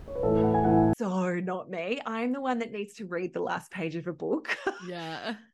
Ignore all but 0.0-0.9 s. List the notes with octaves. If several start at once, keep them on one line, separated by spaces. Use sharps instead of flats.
C#5
B4
A2 E3 A3 A4
B4
F#5
G#5
A2 E3 A3 F#5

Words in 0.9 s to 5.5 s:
so not me. I'm the one that needs to read the last page of a book. Yeah.